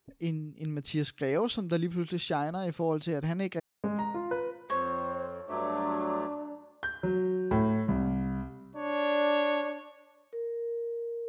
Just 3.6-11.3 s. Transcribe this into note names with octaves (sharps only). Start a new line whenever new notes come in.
G#3
A#5
F4
B4
F2 C5 C#5
G2 F#3 A3 D4 D6
G6
F#3
A2
C2
D4 C#5
A#4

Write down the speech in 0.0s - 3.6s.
en, en Mathias Greve, som der lige pludselig shiner i forhold til, at han ikke